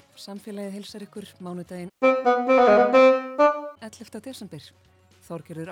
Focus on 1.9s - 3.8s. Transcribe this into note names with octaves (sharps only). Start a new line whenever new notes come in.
C4
B3
C4
B3
G#3
B3
C4
D4